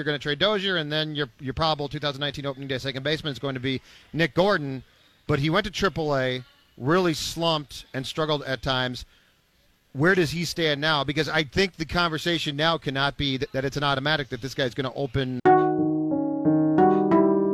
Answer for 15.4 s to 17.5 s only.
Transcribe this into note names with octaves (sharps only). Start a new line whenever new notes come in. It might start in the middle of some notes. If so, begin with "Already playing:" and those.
D#3 F#4
D#3
C#4
D#3
G3 F#4
G3 E4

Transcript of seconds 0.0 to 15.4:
going to trade Dozier, and then your your probable 2019 opening day second baseman is going to be Nick Gordon, but he went to AAA, really slumped and struggled at times. Where does he stand now? Because I think the conversation now cannot be that, that it's an automatic that this guy's going to open